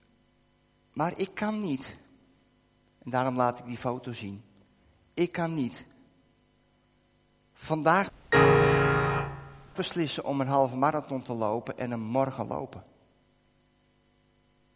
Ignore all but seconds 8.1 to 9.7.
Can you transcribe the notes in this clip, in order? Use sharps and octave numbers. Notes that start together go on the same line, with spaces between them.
A1 D#2 C#3 G#4 A#4 A#6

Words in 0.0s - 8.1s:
Maar ik kan niet, en daarom laat ik die foto zien. Ik kan niet vandaag